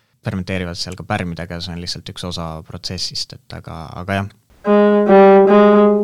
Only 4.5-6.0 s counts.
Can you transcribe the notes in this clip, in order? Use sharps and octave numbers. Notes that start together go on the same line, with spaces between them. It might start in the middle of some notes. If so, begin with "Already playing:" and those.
G#3
G3
G#3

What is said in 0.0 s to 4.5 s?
fermenteerivad seal ka pärmidega, see on lihtsalt üks osa protsessist, et aga, aga jah,